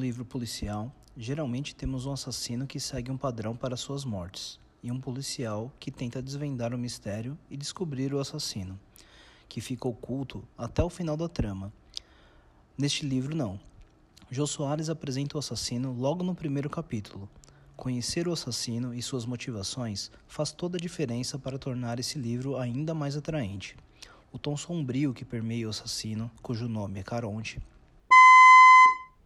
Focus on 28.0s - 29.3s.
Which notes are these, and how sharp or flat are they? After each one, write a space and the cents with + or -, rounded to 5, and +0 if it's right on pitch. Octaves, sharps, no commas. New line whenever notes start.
C6 -40